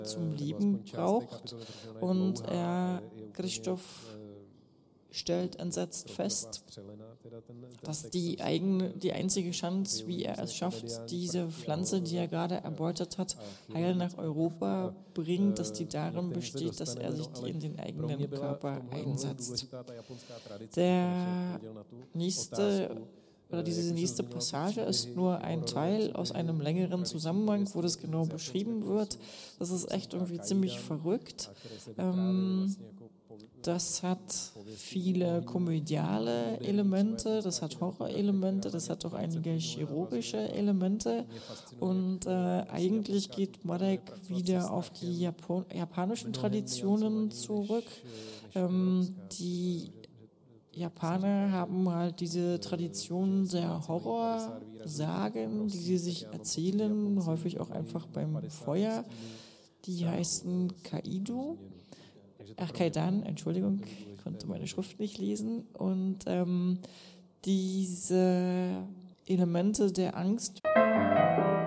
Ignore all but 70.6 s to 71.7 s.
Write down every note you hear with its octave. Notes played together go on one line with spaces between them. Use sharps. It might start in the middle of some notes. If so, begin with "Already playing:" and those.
D#5
A3 C5 E5
G2
E5
E3 D#5 F#5
G3